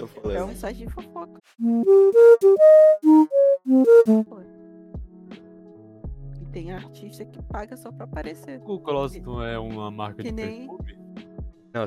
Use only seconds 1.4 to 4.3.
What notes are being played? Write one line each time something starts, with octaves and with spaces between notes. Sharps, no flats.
A#3
G4
A#4
G4
D#5
D#4
C#5
C4
A#4
A3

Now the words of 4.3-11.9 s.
E tem artista que paga só pra aparecer. O não é uma marca Que de nem- perfume? Não,